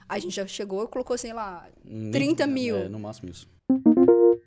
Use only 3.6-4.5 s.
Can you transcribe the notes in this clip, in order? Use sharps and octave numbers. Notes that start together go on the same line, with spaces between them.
C4
A#3 D#4
C4 F4
F4 A#4